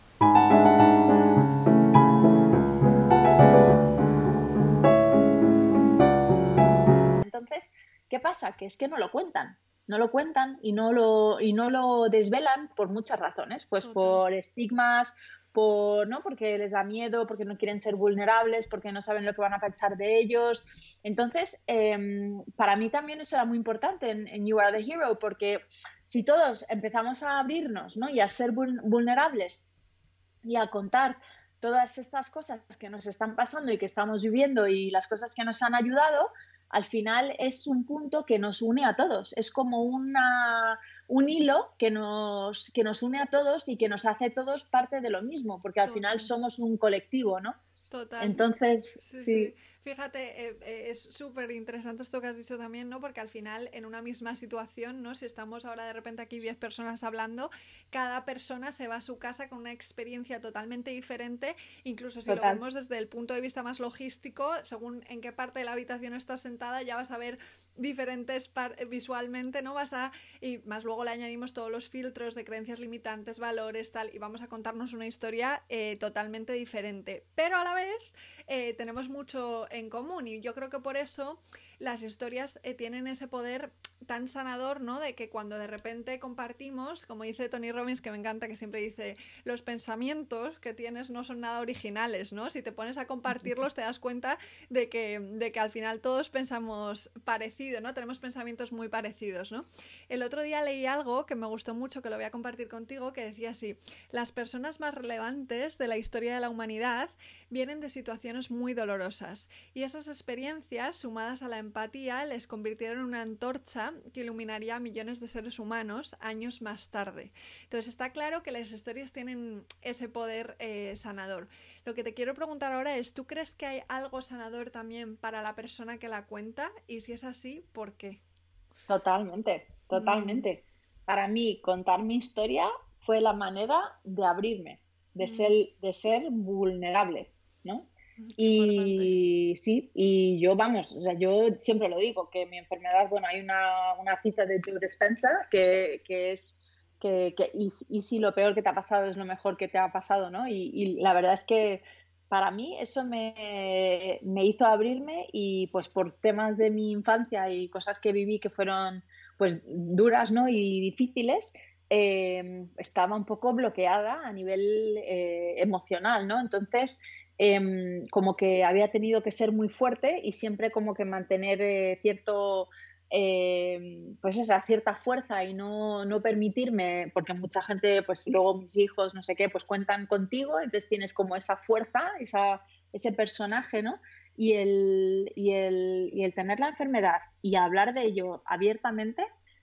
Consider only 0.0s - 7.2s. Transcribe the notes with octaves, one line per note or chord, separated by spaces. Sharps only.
G#2 G#5 B5
F#5 A5
G#3 D4 E5 G#5
F#5 A5
G#2 F#5 A5
G#3 D4
C#3
E3 A3 C#4
C#3 G#5 B5
E3 A3 C#4
C#2
C#3 G#3 B3
C#2 F#5 A5
E5 G#5
C#3 G#3 B3 D5 F#5
B4 D5
D2
D3 G#3
D2
D3 G#3
A2 C#5 E5
G#3 C#4
A2
G#3 C#4
C#2 D5 F#5
C#3 F#3
C#2 E5 G#5
C#3 F#3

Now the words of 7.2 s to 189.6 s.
Entonces, ¿qué pasa? Que es que no lo cuentan no lo cuentan y no lo, y no lo desvelan por muchas razones, pues por estigmas, por, ¿no? porque les da miedo, porque no quieren ser vulnerables, porque no saben lo que van a pensar de ellos. Entonces, em, para mí también eso era muy importante en, You Are the Hero, porque si todos empezamos a abrirnos ¿no? y a ser vulnerables y a contar todas estas cosas que nos están pasando y que estamos viviendo y las cosas que nos han ayudado, al final es un punto que nos une a todos, es como una, un hilo que nos, que nos une a todos y que nos hace todos parte de lo mismo, porque al final somos un colectivo, ¿no? Total. Entonces, sí. Fíjate, eh, eh, es súper interesante esto que has dicho también, ¿no? Porque al final, en una misma situación, ¿no? Si estamos ahora de repente aquí 10 personas hablando, cada persona se va a su casa con una experiencia totalmente diferente, incluso si lo vemos desde el punto de vista más logístico, según en qué parte de la habitación estás sentada, ya vas a ver diferentes visualmente, ¿no? Vas a. Y más luego le añadimos todos los filtros de creencias limitantes, valores, tal, y vamos a contarnos una historia eh, totalmente diferente. Pero a la vez eh, tenemos mucho en común y yo creo que por eso las historias eh, tienen ese poder tan sanador, ¿no? De que cuando de repente compartimos, como dice Tony Robbins, que me encanta, que siempre dice, los pensamientos que tienes no son nada originales, ¿no? Si te pones a compartirlos te das cuenta de que, de que al final todos pensamos parecido, ¿no? Tenemos pensamientos muy parecidos, ¿no? El otro día leí algo que me gustó mucho, que lo voy a compartir contigo, que decía así, las personas más relevantes de la historia de la humanidad vienen de situaciones muy dolorosas y esas experiencias, sumadas a la empatía, les convirtieron en una antorcha que iluminaría a millones de seres humanos años más tarde. Entonces está claro que las historias tienen ese poder eh, sanador. Lo que te quiero preguntar ahora es, ¿tú crees que hay algo sanador también para la persona que la cuenta? Y si es así, ¿por qué? Totalmente, totalmente. Mm. Para mí, contar mi historia fue la manera de abrirme, de, mm. ser, de ser vulnerable. Y sí, y yo, vamos, o sea, yo siempre lo digo, que mi enfermedad, bueno, hay una, una cita de Joe Spencer que, que es que, que y, si lo peor que te ha pasado es lo mejor que te ha pasado, ¿no? Y, y la verdad es que para mí eso me, me, hizo abrirme y pues por temas de mi infancia y cosas que viví que fueron pues duras, ¿no? Y difíciles, eh, estaba un poco bloqueada a nivel eh, emocional, ¿no? Entonces, Em, como que había tenido que ser muy fuerte y siempre como que mantener eh, cierto, em, pues esa cierta fuerza y no, no, permitirme, porque mucha gente, pues luego mis hijos, no sé qué, pues cuentan contigo, entonces tienes como esa fuerza, esa, ese personaje, ¿no? Y el, y, el, y el tener la enfermedad y hablar de ello abiertamente,